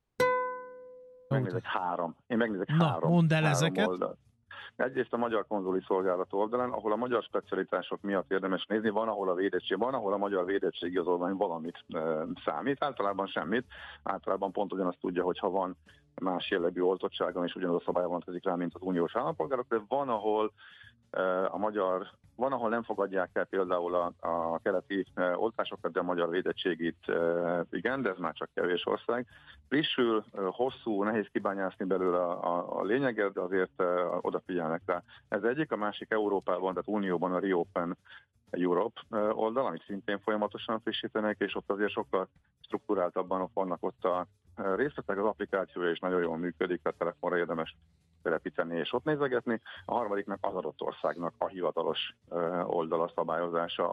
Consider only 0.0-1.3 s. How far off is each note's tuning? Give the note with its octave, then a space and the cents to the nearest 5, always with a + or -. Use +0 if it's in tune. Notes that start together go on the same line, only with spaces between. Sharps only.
B4 +35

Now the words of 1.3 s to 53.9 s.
De megnézek három. Én megnézek Na, három. mondd el három ezeket. Oldal. Egyrészt a Magyar Konzuli Szolgálat oldalán, ahol a magyar specialitások miatt érdemes nézni, van, ahol a védettség, van, ahol a magyar védettségi igazolvány valamit e, számít, általában semmit. Általában pont ugyanazt tudja, hogy ha van más jellegű oltottságon, és ugyanaz a szabály vonatkozik rá, mint az uniós állampolgárok, de van, ahol a magyar, van, ahol nem fogadják el például a, a keleti oltásokat, de a magyar védettségét igen, de ez már csak kevés ország. Frissül, hosszú, nehéz kibányászni belőle a, a, a lényeget, de azért odafigyelnek rá. Ez egyik, a másik Európában, tehát Unióban a Reopen Europe oldal, amit szintén folyamatosan frissítenek, és ott azért sokkal struktúráltabban vannak ott a részletek, az applikációja is nagyon jól működik, tehát telefonra érdemes telepíteni és ott nézegetni. A harmadiknak az adott országnak a hivatalos oldala szabályozása,